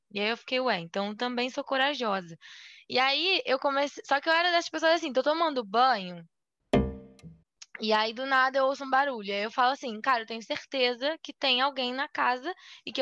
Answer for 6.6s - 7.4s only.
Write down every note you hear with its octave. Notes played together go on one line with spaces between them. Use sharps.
C2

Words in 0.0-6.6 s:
E aí eu fiquei, ué, então também sou corajosa. E aí eu comecei, só que eu era dessas pessoas assim, tô tomando banho,